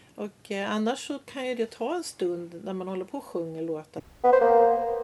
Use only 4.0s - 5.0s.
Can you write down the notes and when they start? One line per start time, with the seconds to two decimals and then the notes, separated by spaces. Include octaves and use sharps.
4.24 B3
4.32 C5
4.41 A#3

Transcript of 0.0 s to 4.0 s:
Och eh, annars så kan ju det ta en stund när man håller på och sjunger låtar.